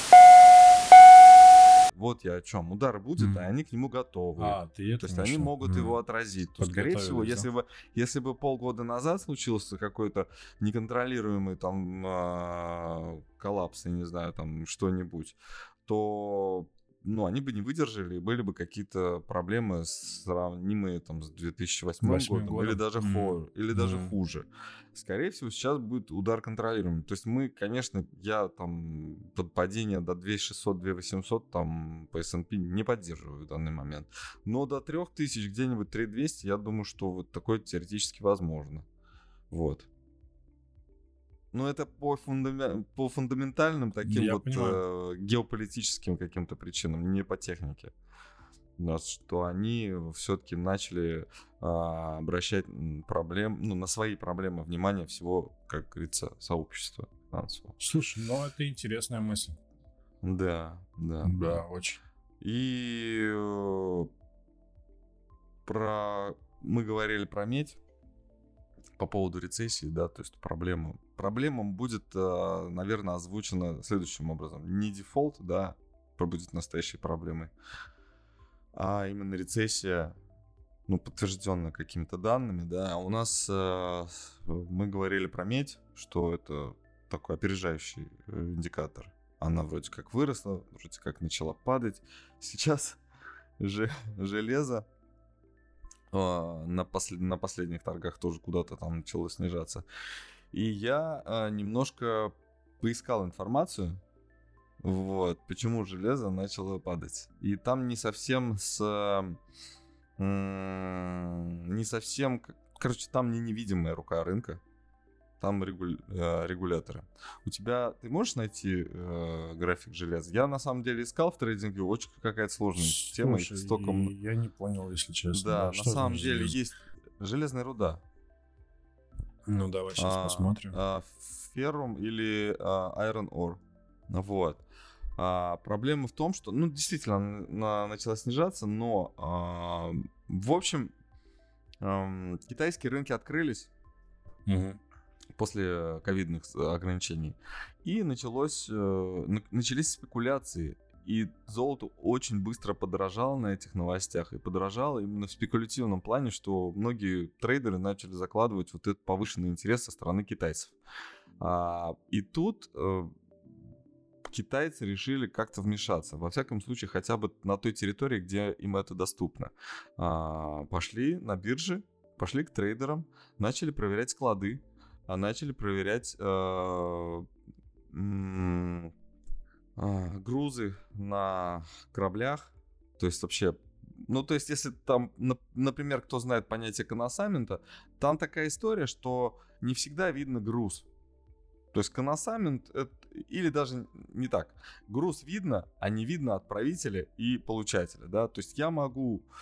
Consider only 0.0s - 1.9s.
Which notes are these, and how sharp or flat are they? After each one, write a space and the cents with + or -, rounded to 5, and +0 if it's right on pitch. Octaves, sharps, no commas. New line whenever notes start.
F#5 -35
F#5 +0